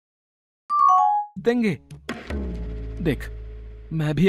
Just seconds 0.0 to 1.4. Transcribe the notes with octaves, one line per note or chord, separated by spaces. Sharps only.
D6
C#6
F#5
G#5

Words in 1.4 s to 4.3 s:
देंगे। देख, मैं भी